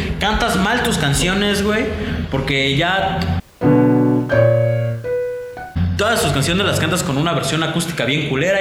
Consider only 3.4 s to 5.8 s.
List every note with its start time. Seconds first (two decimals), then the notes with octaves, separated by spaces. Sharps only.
3.61 B2 D3 F#3 B3
4.29 A#2 C#5 D5 G6
5.04 B4
5.57 F#5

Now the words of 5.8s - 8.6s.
todas tus canciones las cantas con una versión acústica bien culera.